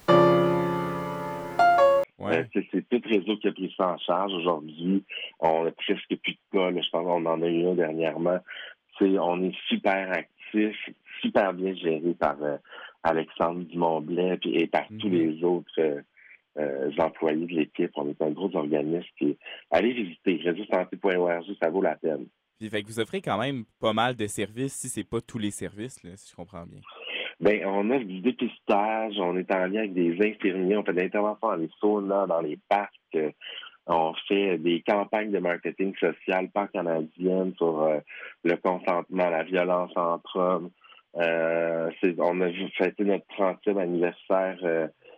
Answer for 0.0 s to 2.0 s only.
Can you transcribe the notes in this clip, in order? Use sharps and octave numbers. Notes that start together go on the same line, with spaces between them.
F2 C#3 F3 D5
F5
C#5